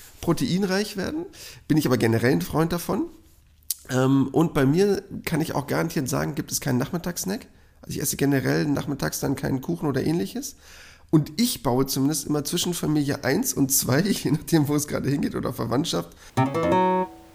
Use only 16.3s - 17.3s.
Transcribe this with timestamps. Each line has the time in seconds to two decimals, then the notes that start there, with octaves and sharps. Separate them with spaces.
16.37 C3
16.46 C#3
16.54 E3
16.63 F2
16.72 F#3